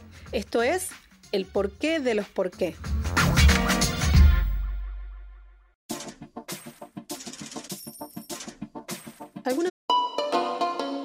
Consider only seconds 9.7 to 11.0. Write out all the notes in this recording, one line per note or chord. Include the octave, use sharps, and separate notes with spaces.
B5
D5
F3 B3 F4
F4
C#4